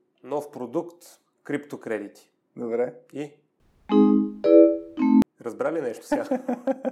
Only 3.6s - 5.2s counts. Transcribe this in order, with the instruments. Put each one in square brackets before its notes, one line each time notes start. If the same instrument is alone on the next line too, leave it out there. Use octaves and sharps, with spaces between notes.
[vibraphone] G#3 C4 D#4 G#4
E4 G#4 B4 D5
A3 C4 D#4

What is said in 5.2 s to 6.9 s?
разбра ли нещо сега?